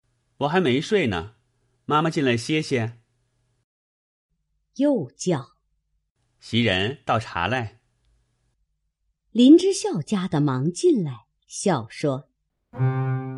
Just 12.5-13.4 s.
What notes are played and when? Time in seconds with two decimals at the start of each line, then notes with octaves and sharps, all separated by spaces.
12.74 C3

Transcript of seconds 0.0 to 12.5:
：“我还没睡呢，妈妈进来歇歇。”又叫：“袭人倒茶来。”林之孝家的忙进来，笑说